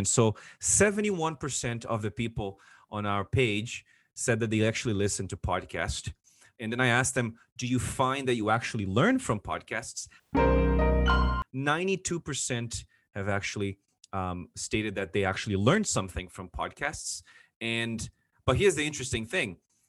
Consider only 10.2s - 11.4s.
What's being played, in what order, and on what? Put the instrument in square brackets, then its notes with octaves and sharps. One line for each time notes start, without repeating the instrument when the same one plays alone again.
[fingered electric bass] B1 C#4 [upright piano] G#4 A#4 C5
[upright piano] A#4 D#5
C6 F6 F#7